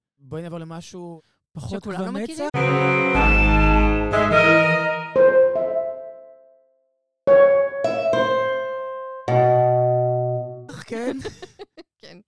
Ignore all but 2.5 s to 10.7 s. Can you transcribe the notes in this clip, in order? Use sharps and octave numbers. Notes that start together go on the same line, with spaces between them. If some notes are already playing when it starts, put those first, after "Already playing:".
C#3 F#3 B3 C4
G#1 G#2 A5
G#2 G#3 E5
E3 A#4 D#5
C5
E5
C#5
E5
C5
B2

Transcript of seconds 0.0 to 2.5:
בואי נעבור למשהו פחות כבר מכירים?